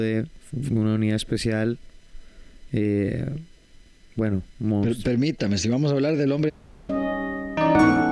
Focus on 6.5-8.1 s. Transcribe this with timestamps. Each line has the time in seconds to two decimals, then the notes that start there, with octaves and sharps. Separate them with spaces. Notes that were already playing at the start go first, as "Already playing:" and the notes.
6.89 G3 C#4 D#5
7.57 E3 C#4 D#4 D5
7.75 G#2 B3 C#4 A4 F#5 C#6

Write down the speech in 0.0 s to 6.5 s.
de una unidad especial. eh, bueno, Per- permítame, si vamos a hablar del hombre